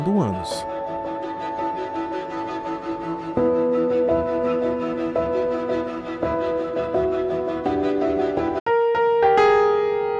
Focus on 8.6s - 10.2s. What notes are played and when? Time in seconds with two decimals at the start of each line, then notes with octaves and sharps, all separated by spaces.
8.66 A#4
8.95 A#4
9.23 G4
9.37 G#4